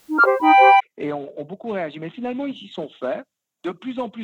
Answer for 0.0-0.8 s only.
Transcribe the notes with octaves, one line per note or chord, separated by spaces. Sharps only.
D#4
D6 F6
G4 C5
D#4 G5 B5
G4 C5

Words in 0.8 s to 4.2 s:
et ont, ont, beaucoup réagi. Mais finalement, ils s'y sont faits. De plus en plus,